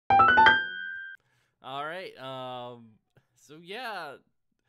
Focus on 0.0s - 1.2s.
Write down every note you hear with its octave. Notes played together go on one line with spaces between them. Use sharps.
G5
E6
F#6
A5
G6